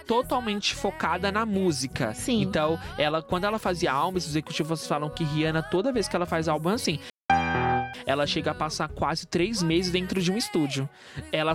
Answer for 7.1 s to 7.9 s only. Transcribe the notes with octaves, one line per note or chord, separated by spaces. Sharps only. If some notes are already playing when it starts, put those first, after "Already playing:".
E2 G5
B2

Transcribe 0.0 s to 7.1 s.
totalmente focada na música. Sim. Então, ela quando ela fazia álbuns, os executivos falam que Rihanna toda vez que ela faz álbum assim,